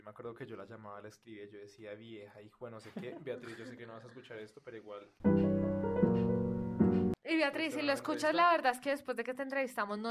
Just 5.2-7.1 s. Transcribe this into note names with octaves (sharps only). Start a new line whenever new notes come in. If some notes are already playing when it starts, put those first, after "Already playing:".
G2 E3 G3 B4
C#5
C#5
A#4
B4
A#2 F#3 A#3 A#4
B4
G2 F#3 A#3 F#4